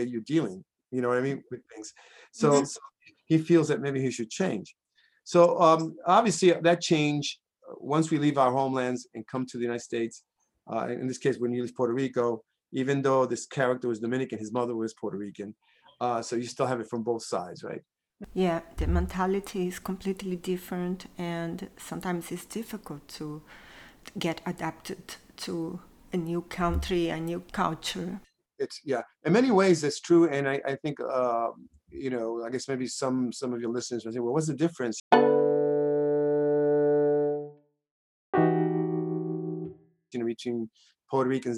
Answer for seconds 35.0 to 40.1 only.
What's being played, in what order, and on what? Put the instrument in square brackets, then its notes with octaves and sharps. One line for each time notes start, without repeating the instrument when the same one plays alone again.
[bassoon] D3 [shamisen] B3 A4 B4
[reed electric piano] E3 D#4 F#4 G4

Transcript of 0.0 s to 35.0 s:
you're dealing you know what i mean with things. So, so he feels that maybe he should change so um obviously that change uh, once we leave our homelands and come to the united states uh, in this case when you leave puerto rico even though this character was dominican his mother was puerto rican uh, so you still have it from both sides right Yeah, the mentality is completely different, and sometimes it's difficult to get adapted to a new country, a new culture. it's yeah in many ways that's true and i, I think uh, you know i guess maybe some some of your listeners will say well what's the difference